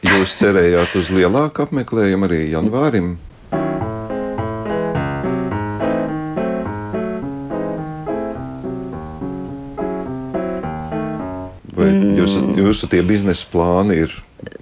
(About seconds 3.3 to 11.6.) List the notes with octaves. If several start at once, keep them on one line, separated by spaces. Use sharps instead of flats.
D#3 F#3 C#4 E4
A2
G#3 C4
A2
E3 G#3
C#2
C3 F#3
G#2
E3 A3 C4 D#4
D#3
F#3 A3 C4
G#2
F#3 A3
C#3
E3 G#3 C4 D#4
D#3
A3 C4 E4 G#4
C2
C3 F#3
D#2
C#3 F#3
C#3
F#3 C#4 E4 G#4
C3
F#3 C4 E4
D#2
D#3 A3
F#2